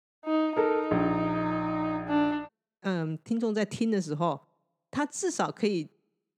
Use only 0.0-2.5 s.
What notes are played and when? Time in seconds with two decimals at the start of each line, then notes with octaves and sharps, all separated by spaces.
0.25 D#4
0.57 D#4 A4 A#4
0.91 A#1
2.08 D4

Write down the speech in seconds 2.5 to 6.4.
嗯听众在听的时候，他至少可以，